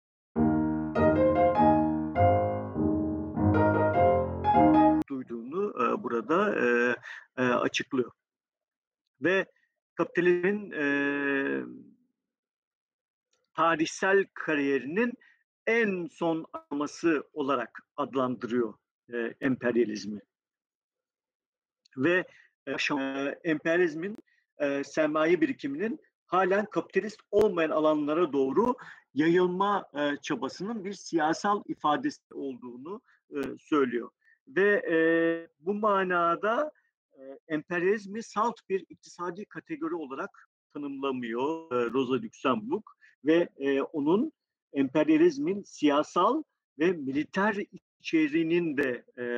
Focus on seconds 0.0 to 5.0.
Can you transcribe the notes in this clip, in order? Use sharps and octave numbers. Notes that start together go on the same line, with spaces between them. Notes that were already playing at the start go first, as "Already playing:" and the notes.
D#2 D#3 A#3
F1 D#2 D#3 A#4 D#5
C5
C5 F5
D#2 D#3 A#3 D#5 G#5
G#1 G#2 G#3 C4 C5 F5
F1 D#2 D#3 G#3
G#1 G#2 D#3
A#4 D#5
A#4 D#5
F1 F2 C3 C5 F5
G#5
D#2 D#3 C4 D#4 C5 F5
D#5 G#5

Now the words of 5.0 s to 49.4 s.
duyduğunu e, burada e, e, açıklıyor. Ve kapitalizmin e, tarihsel kariyerinin en son aması olarak adlandırıyor e, emperyalizmi. Ve e, emperyalizmin e, sermaye birikiminin halen kapitalist olmayan alanlara doğru yayılma e, çabasının bir siyasal ifadesi olduğunu e, söylüyor. Ve e, bu manada e, emperyalizmi salt bir iktisadi kategori olarak tanımlamıyor e, Rosa Luxemburg ve e, onun emperyalizmin siyasal ve militer içeriğinin de e,